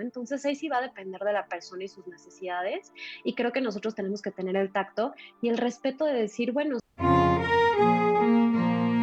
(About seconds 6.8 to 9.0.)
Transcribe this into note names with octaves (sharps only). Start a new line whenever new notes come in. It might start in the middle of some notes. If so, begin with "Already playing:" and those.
F2 C#3 F3 F4
A#4
A#2 F3 G#4
A#3
A#2 F3 A#3